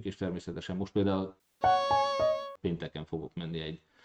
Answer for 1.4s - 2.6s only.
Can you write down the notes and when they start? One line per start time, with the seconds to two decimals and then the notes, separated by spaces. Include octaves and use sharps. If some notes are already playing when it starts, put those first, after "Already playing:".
1.64 C#5 F#5
1.91 G#5
2.20 D#5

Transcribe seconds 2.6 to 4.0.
pénteken fogok menni egy